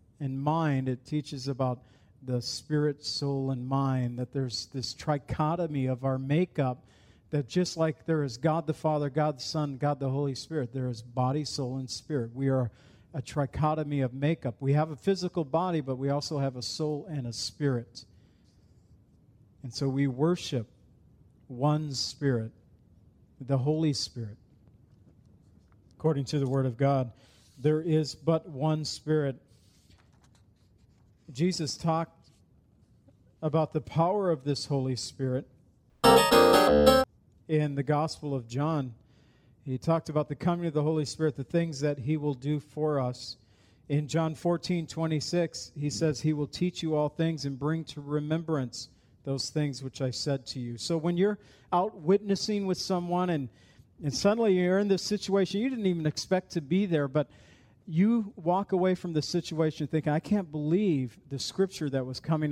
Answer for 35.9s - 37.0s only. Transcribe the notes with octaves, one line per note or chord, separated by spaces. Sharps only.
C2 C3 A#3 A4 A#5
C#5 D#5 A5 A#5
F2 A#3 D4 C5 C#5 D#6
F#3 D4 G4 G#4 C#5
D2
C4 C#5 G5